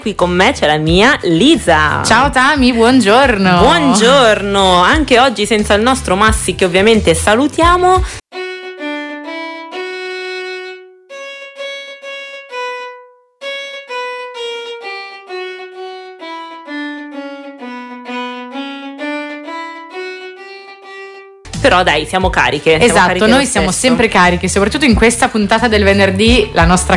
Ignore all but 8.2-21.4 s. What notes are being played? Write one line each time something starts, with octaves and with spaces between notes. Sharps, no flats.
F#4
D4
E4
F#4
C#5
C#5
C#5
B4
C#5
B4
A#4
G4
F#4
F#4
E4
D4
C#4
B3
B3
C#4
D4
E4
F#4
G4
G4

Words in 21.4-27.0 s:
però dai, siamo cariche. Siamo Esatto, cariche noi siamo sempre cariche, soprattutto in questa puntata del venerdì la nostra